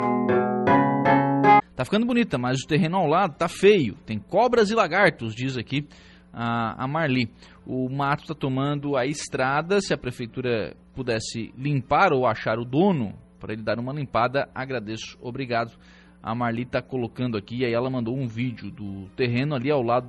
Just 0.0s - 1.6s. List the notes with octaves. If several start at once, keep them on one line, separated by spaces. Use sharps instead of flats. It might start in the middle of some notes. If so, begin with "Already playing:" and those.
Already playing: B2 G#3
B2
C#3 B4
C#3 A4
G#3 G#4